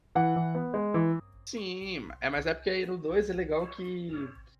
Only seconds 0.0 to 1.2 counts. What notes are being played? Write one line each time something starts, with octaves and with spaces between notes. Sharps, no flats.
E3 F#5
E3
B3
G#3
E3